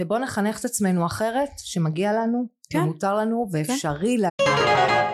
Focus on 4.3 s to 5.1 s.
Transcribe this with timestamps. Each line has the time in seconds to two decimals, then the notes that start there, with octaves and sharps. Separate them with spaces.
4.39 C#5
4.46 C#3 C5
4.57 A#4
4.60 A#2
4.67 G#4
4.75 C3 F#4
4.89 A#2 G#4